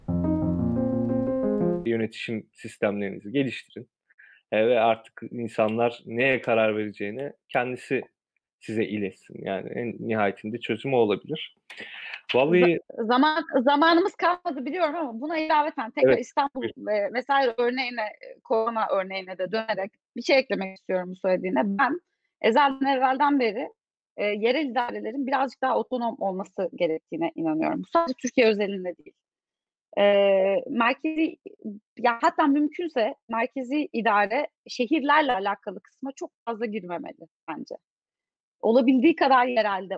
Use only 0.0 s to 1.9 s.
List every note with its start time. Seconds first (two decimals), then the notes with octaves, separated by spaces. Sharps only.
0.08 F2
0.24 D#4
0.42 F2
0.59 A#2
0.76 C4
0.92 A#2
1.09 C4
1.27 C4
1.43 G#3
1.60 F3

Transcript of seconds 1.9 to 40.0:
yönetişim sistemlerinizi geliştirin. E, ve artık insanlar neye karar vereceğini kendisi size iletsin. Yani en nihayetinde çözümü olabilir. Vallahi zaman zamanımız kalmadı biliyorum ama buna ilaveten tekrar Evet. İstanbul ve vesaire örneğine, korona örneğine de dönerek bir şey eklemek istiyorum bu söylediğine. Ben ezelden evvelden beri e, yerel idarelerin birazcık daha otonom olması gerektiğine inanıyorum. Bu sadece Türkiye özelinde değil. E, merkezi ya hatta mümkünse merkezi idare şehirlerle alakalı kısma çok fazla girmemeli bence. Olabildiği kadar yerelde,